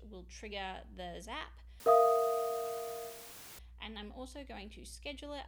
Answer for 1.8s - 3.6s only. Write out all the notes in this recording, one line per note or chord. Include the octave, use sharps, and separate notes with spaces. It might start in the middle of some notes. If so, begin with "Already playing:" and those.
A#4 E5 F5 D#6